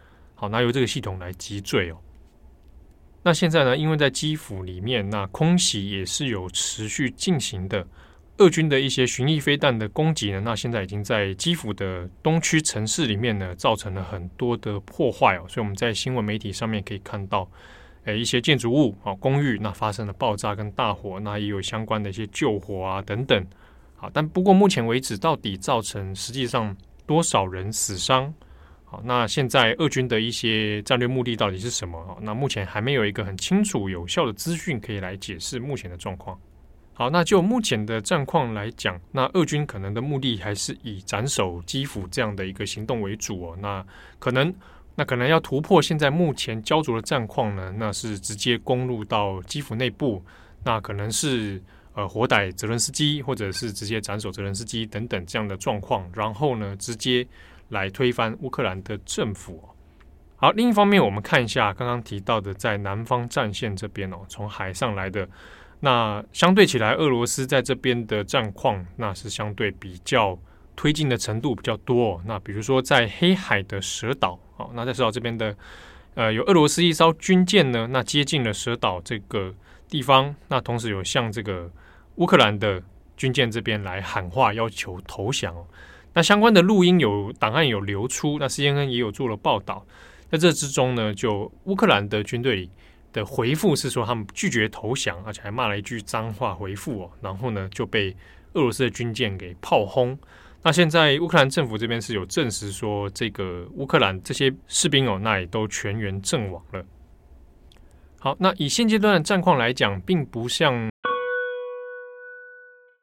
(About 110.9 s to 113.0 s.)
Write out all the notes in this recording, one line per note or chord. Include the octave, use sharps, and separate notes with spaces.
B4 C#6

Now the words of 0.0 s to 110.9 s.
好，那由这个系统来击坠哦。那现在呢，因为在基辅里面，那空袭也是有持续进行的。俄军的一些巡弋飞弹的攻击呢，那现在已经在基辅的东区城市里面呢，造成了很多的破坏哦。所以我们在新闻媒体上面可以看到，诶一些建筑物啊公寓，那发生了爆炸跟大火，那也有相关的一些救火啊等等。好，但不过目前为止，到底造成实际上多少人死伤？好，那现在俄军的一些战略目的到底是什么？那目前还没有一个很清楚有效的资讯可以来解释目前的状况。好，那就目前的战况来讲，那俄军可能的目的还是以斩首基辅这样的一个行动为主哦。那可能，那可能要突破现在目前焦灼的战况呢，那是直接攻入到基辅内部，那可能是呃活逮泽伦斯基，或者是直接斩首泽伦斯基等等这样的状况，然后呢，直接来推翻乌克兰的政府。好，另一方面，我们看一下刚刚提到的在南方战线这边哦，从海上来的。那相对起来，俄罗斯在这边的战况，那是相对比较推进的程度比较多。那比如说在黑海的蛇岛，好，那在蛇岛这边的，呃，有俄罗斯一艘军舰呢，那接近了蛇岛这个地方，那同时有向这个乌克兰的军舰这边来喊话，要求投降哦。那相关的录音有档案有流出，那 CNN 也有做了报道。在这之中呢，就乌克兰的军队。的回复是说他们拒绝投降，而且还骂了一句脏话回复哦，然后呢就被俄罗斯的军舰给炮轰。那现在乌克兰政府这边是有证实说，这个乌克兰这些士兵哦，那也都全员阵亡了。好，那以现阶段的战况来讲，并不像